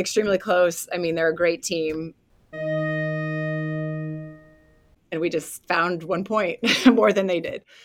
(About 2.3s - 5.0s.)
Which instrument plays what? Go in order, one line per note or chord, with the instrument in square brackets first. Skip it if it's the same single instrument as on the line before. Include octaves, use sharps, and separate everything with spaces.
[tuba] D#3 [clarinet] D#5